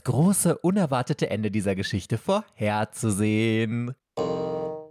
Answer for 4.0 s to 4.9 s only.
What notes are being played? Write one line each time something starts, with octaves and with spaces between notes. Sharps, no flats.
C2 F2 D#3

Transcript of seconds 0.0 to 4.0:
große, unerwartete Ende dieser Geschichte vorherzusehen.